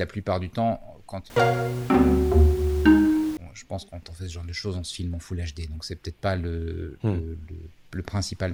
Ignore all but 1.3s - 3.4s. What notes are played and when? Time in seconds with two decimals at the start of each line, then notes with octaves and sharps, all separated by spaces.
1.36 B2 A#4 C#5 F5
1.90 D2 D3 G3 B3 C4 F#4
2.32 D#2
2.86 G#3 D#4